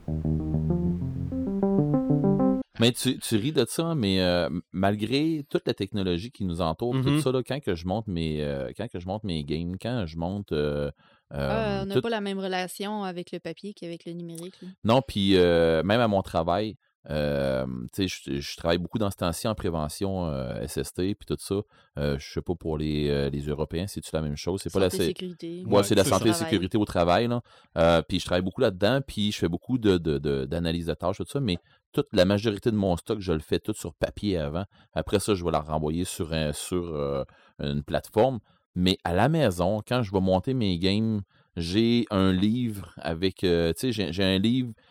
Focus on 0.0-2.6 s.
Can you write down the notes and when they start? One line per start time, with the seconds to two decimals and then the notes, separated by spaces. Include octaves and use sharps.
0.08 D#2
0.24 D#2
0.40 D#3
0.55 D#2
0.70 F3
0.86 F2
1.01 C3
1.16 F2
1.32 C4
1.47 G3
1.63 G3
1.78 D3
1.94 C4
2.10 D3
2.24 G3
2.39 C4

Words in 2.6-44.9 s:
mais tu, tu ris de ça, mais euh, malgré toute la technologie qui nous entoure, tout ça, là, quand que je monte mes, euh, quand que je monte mes games, quand je monte, euh, euh, Ah, on n'a tout- pas la même relation avec le papier qu'avec le numérique. là. non, puis euh, même à mon travail, euh, tu sais, je, je travaille beaucoup dans ce temps-ci en prévention euh, SST puis tout ça. Euh, je sais pas pour les, euh, les Européens, c'est-tu la même chose? C'est pas la sécurité. Ouais, c'est la santé et sécurité au travail. Là. Euh, puis je travaille beaucoup là-dedans, puis je fais beaucoup de, de, de- d'analyse de tâches, tout ça, mais toute la majorité de mon stock, je le fais tout sur papier avant. Après ça, je vais la renvoyer sur, un, sur euh, une plateforme. Mais à la maison, quand je vais monter mes games, j'ai un livre avec, euh, tu sais, j'ai un livre